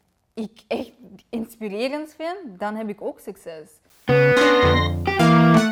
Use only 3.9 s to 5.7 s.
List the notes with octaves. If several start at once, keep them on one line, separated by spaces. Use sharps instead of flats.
C#3 B3
C#4 D4 C6 A#6
F2 D3
G4
E3 A#3 F5
A3 F#5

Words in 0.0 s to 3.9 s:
ik echt inspirerend vind, dan heb ik ook succes.